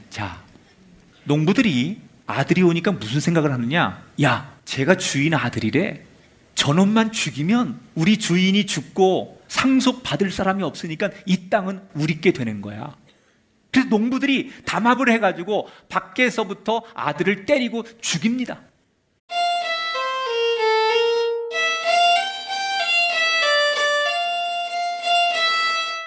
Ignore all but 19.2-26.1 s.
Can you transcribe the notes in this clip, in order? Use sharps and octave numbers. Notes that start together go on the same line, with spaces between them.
F5
E5
C5
A#4
A4
A#4
E5
F5
G5
G5
F5
E5
D5
D5
F5
F5
F5
E5